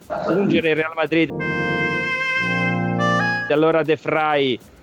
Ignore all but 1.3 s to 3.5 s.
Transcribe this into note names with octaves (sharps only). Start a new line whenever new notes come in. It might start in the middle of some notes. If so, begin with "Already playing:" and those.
Already playing: G1 F2 D#3 A#3
C5
A#1 A#2 F3 C4
D5
G#5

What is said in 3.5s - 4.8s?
Allora De Frey